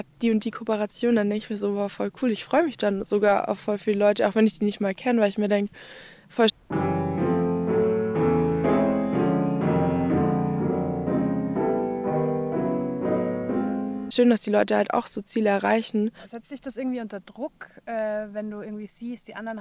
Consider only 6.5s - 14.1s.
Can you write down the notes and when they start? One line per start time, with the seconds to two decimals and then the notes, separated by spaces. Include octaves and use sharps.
6.70 F#2 C#3 E3 G3
7.18 F3 A3 C4
7.67 A2 F#3 A3
8.15 E2 C#3 E3 A3
8.64 G#3 C4 E4 G#4 C#5
9.13 D3 F3 G#3 C#4
9.61 F2 C3 D#3 F#3 A#3
10.10 D3 F3 G#3 C4
10.58 F2 D3 F#3 A#3
11.07 C#3 F3 G#3 C4 D#4
11.55 G3 B3 E4 A4
12.04 D#3 G3 B3
12.52 C#3 F#3 B3 E4
13.01 A2 F#3 B3 D#4
13.49 G#3 C4 F4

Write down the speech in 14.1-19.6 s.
schön, dass die Leute halt auch so Ziele erreichen. Setzt sich das irgendwie unter Druck, äh, wenn du irgendwie siehst, die anderen